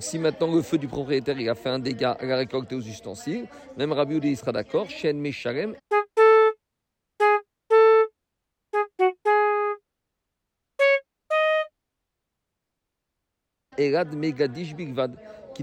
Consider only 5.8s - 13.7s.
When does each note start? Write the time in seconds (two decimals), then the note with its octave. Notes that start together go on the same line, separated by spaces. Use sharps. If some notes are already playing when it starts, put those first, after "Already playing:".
5.91 G#4
6.17 A4
7.20 G#4
7.70 A4
8.73 G#4
8.99 F#4
9.25 G#4
10.79 C#5
11.30 D#5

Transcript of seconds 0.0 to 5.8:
si maintenant le feu du propriétaire il a fait un dégât à la récolte et aux ustensiles, même Rabbi il sera d'accord, Shen Meshalem,